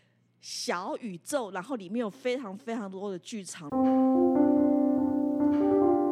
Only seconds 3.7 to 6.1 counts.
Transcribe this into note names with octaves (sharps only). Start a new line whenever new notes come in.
C4
F4
D4
C4
D4
D4
G4
G4
F4